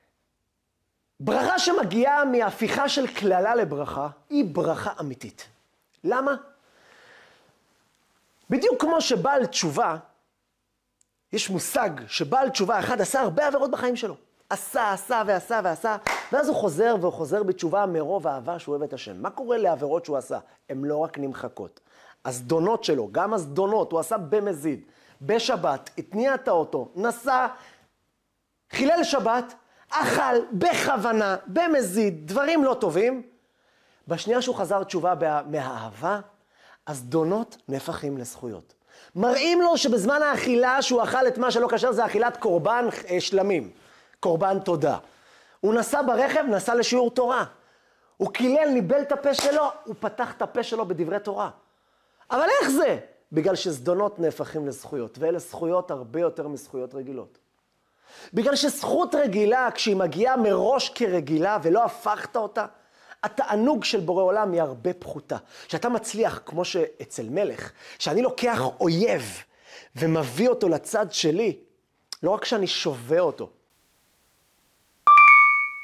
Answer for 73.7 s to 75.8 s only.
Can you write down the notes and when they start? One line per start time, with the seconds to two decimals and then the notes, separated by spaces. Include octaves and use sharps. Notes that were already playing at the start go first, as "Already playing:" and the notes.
75.07 D6
75.18 D7
75.28 C#7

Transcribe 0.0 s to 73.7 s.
ברכה שמגיעה מהפיכה של קללה לברכה, היא ברכה אמיתית. למה? בדיוק כמו שבעל תשובה, יש מושג שבעל תשובה אחד עשה הרבה עבירות בחיים שלו. עשה, עשה ועשה ועשה, ואז הוא חוזר והוא חוזר בתשובה מרוב אהבה שהוא אוהב את השם. מה קורה לעבירות שהוא עשה? הן לא רק נמחקות. הזדונות שלו, גם הזדונות, הוא עשה במזיד. בשבת, התניע את האוטו, נסע, חילל שבת, אכל בכוונה, במזיד, דברים לא טובים. בשנייה שהוא חזר תשובה מהאהבה, הזדונות נהפכים לזכויות. מראים לו שבזמן האכילה שהוא אכל את מה שלא כשר זה אכילת קורבן אה, שלמים, קורבן תודה. הוא נסע ברכב, נסע לשיעור תורה. הוא קילל, ניבל את הפה שלו, הוא פתח את הפה שלו בדברי תורה. אבל איך זה? בגלל שזדונות נהפכים לזכויות, ואלה זכויות הרבה יותר מזכויות רגילות. בגלל שזכות רגילה, כשהיא מגיעה מראש כרגילה ולא הפכת אותה, התענוג של בורא עולם היא הרבה פחותה. שאתה מצליח, כמו שאצל מלך, שאני לוקח אויב ומביא אותו לצד שלי, לא רק שאני שווה אותו,